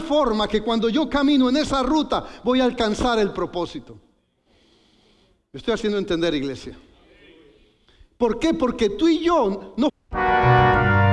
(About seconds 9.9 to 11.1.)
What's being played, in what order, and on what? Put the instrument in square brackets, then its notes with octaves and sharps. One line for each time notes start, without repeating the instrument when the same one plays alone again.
[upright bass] F#3 [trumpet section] G3 A#3 D4 F#4 B4
[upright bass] F3
B2
G2
[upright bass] G2 [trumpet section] F4 A#4 D5 F5